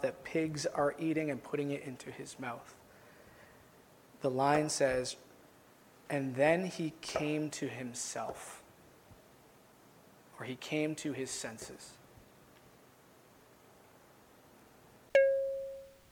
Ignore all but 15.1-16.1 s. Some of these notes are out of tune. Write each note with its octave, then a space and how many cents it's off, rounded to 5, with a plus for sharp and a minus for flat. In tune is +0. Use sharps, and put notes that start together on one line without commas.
C#5 -35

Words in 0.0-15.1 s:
that pigs are eating and putting it into his mouth. The line says, and then he came to himself, or he came to his senses.